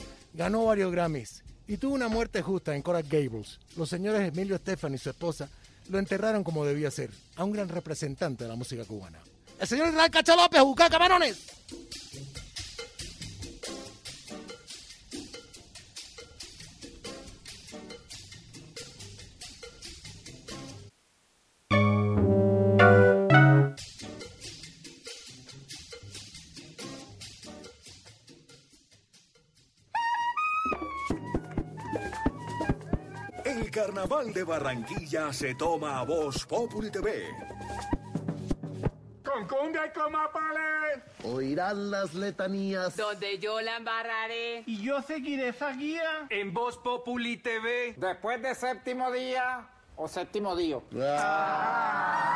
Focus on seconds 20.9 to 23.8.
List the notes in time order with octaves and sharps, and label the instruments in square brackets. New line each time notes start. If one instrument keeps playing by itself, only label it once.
[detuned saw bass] G#2 [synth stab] D5 C#6 D6
[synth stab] F#2 [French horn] G3
[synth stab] F#4 D5 F5 [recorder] B4
[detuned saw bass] C#3 [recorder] D#4 [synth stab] E5 F#5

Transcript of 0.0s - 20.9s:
Ganó varios Grammys y tuvo una muerte justa en Coral Gables. Los señores Emilio Estefan y su esposa lo enterraron como debía ser, a un gran representante de la música cubana. El señor Israel Cachao López, a buscar